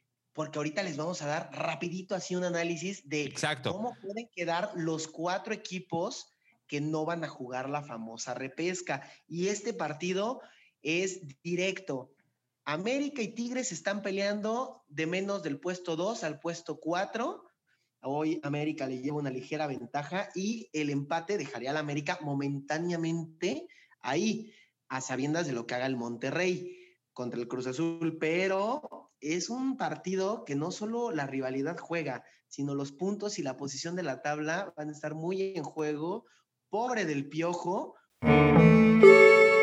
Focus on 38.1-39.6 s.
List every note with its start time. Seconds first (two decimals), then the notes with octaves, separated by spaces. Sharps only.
38.23 D#2 D3
38.56 E3 A3
39.03 G4 A4 C#5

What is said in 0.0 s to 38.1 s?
porque ahorita les vamos a dar rapidito así un análisis de cómo pueden quedar los cuatro equipos que no van a jugar la famosa repesca. Y este partido es directo. América y Tigres están peleando de menos del puesto 2 al puesto 4. Hoy América le lleva una ligera ventaja y el empate dejaría a la América momentáneamente ahí, a sabiendas de lo que haga el Monterrey contra el Cruz Azul, pero es un partido que no solo la rivalidad juega, sino los puntos y la posición de la tabla van a estar muy en juego. Pobre del piojo,